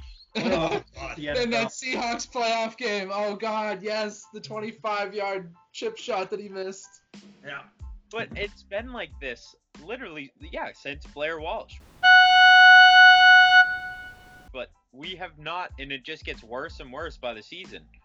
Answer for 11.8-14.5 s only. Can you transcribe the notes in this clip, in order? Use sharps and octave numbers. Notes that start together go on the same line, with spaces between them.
F#5 F#6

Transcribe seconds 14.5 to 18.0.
But we have not, and it just gets worse and worse by the season.